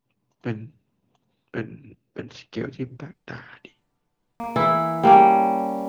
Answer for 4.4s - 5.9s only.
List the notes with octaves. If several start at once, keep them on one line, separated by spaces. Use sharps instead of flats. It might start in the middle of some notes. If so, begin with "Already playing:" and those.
Already playing: A#3
E3 E4
G3 A#3 C#4